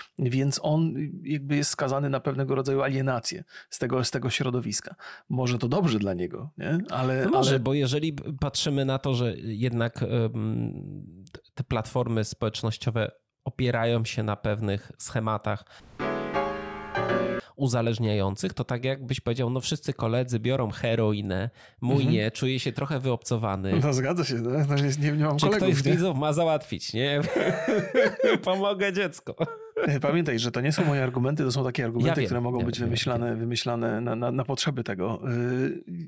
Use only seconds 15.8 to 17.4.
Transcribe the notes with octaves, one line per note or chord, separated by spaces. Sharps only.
D3 F#3 G#3 B3 E4
D#2 G#3 G4 C#5 F5 G#5
A#1 F#3 G#4 D5 G5
A#2 F#3 G3 B3 C#4 D5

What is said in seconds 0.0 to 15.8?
Więc on jakby jest skazany na pewnego rodzaju alienację z tego, z tego środowiska. Może to dobrze dla niego, nie? Ale, no może, ale... bo jeżeli patrzymy na to, że jednak te platformy społecznościowe opierają się na pewnych schematach